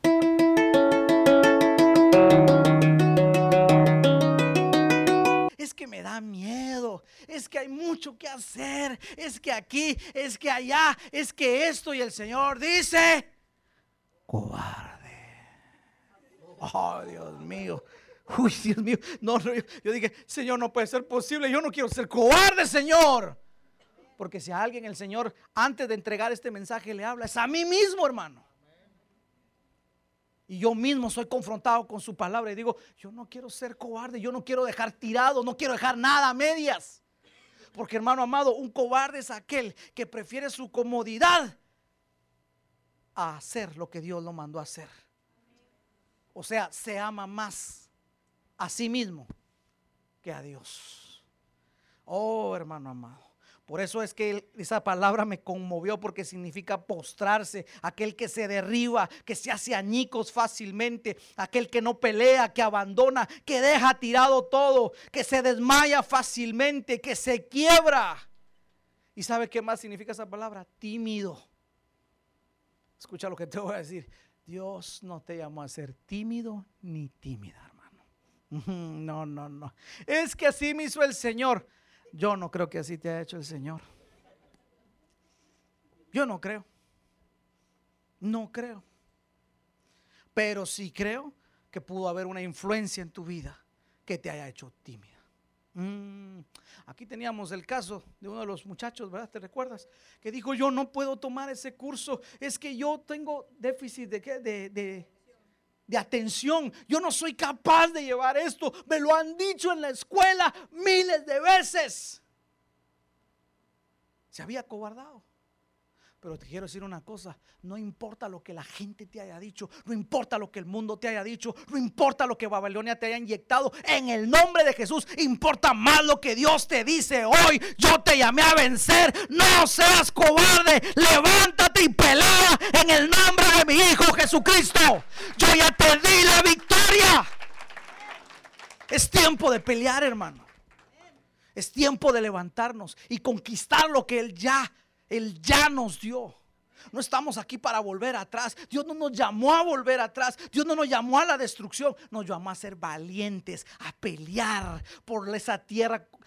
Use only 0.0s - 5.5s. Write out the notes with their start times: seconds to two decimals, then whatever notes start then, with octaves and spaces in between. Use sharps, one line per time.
0.04 E4
0.22 E4
0.39 E4
0.57 A4
0.74 C#4
0.92 A4
1.09 E4
1.26 C#4
1.43 A4
1.61 E4
1.78 E4
1.95 E4
2.12 F#3
2.30 D#3
2.48 C#4
2.65 D#3
2.82 D#3
2.99 F#4
3.17 F#3
3.34 F#4
3.52 F#3
3.69 D#3
3.86 D#3
4.04 C#4
4.21 D#4
4.39 B4
4.55 F#4
4.73 D#4
4.90 B4
5.07 F#4
5.25 B4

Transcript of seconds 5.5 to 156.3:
Es que me da miedo. Es que hay mucho que hacer. Es que aquí, es que allá, es que esto. Y el Señor dice, cobarde. Oh, Dios mío. Uy, Dios mío. No, no, yo, yo dije, Señor, no puede ser posible. Yo no quiero ser cobarde, Señor. Porque si a alguien el Señor, antes de entregar este mensaje, le habla, es a mí mismo, hermano. Y yo mismo soy confrontado con su palabra y digo, yo no quiero ser cobarde, yo no quiero dejar tirado, no quiero dejar nada a medias. Porque hermano amado, un cobarde es aquel que prefiere su comodidad a hacer lo que Dios lo mandó a hacer. O sea, se ama más a sí mismo que a Dios. Oh, hermano amado. Por eso es que esa palabra me conmovió porque significa postrarse, aquel que se derriba, que se hace añicos fácilmente, aquel que no pelea, que abandona, que deja tirado todo, que se desmaya fácilmente, que se quiebra. ¿Y sabe qué más significa esa palabra? Tímido. Escucha lo que te voy a decir. Dios no te llamó a ser tímido ni tímida, hermano. No, no, no. Es que así me hizo el Señor. Yo no creo que así te haya hecho el Señor. Yo no creo. No creo. Pero sí creo que pudo haber una influencia en tu vida que te haya hecho tímida. Mm, aquí teníamos el caso de uno de los muchachos, ¿verdad? ¿Te recuerdas? Que dijo, yo no puedo tomar ese curso, es que yo tengo déficit de, ¿qué? de, de, de atención, yo no soy capaz de llevar esto, me lo han dicho en la escuela miles de veces. Se había cobardado. Pero te quiero decir una cosa, no importa lo que la gente te haya dicho, no importa lo que el mundo te haya dicho, no importa lo que Babilonia te haya inyectado, en el nombre de Jesús importa más lo que Dios te dice hoy. Yo te llamé a vencer, no seas cobarde, levántate y pelea en el nombre de mi Hijo Jesucristo. Yo ya te di la victoria. Es tiempo de pelear, hermano. Es tiempo de levantarnos y conquistar lo que Él ya él ya nos dio. No estamos aquí para volver atrás. Dios no nos llamó a volver atrás. Dios no nos llamó a la destrucción. Nos llamó a ser valientes, a pelear por esa tierra